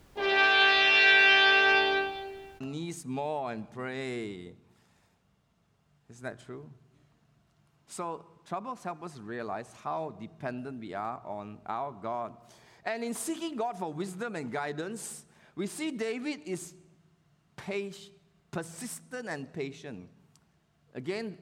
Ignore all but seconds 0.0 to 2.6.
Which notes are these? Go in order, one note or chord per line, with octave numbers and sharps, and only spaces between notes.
A2 D3 G4